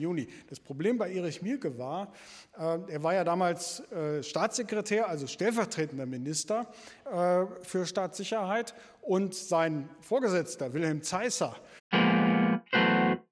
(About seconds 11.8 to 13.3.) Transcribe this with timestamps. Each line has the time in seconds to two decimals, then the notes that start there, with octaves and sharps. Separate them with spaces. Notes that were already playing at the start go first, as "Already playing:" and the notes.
11.93 F3 G#3 A#3 B3
12.73 E2 F#3 A3 F#4 B4 C5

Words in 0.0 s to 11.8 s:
Juni. Das Problem bei Erich Mielke war, er war ja damals Staatssekretär, also stellvertretender Minister für Staatssicherheit und sein Vorgesetzter Wilhelm Zeisser